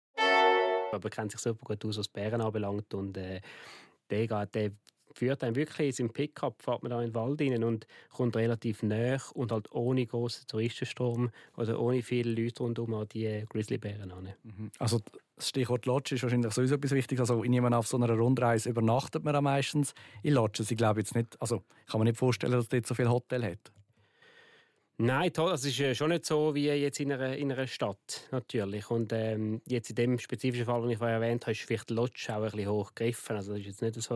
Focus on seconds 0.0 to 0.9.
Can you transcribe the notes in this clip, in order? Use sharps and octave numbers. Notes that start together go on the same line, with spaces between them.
C#4 F#4 A4 A#4 C#5 E5